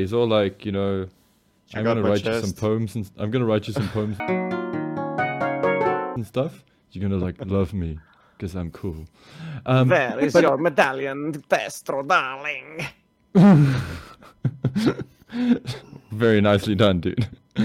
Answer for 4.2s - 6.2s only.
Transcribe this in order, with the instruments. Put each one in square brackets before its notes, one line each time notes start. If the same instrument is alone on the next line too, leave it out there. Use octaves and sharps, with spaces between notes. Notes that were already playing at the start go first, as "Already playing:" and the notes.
Already playing: [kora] A#3 D#4 [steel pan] D#5 F#5
[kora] F#3
F4
D#3
C#4
[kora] C#3 [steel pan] D#5 F#5
[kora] D#4 [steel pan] C#5 F5
[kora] F#3 [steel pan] A#4 C#5
[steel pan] A4
[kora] C4 [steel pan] F#4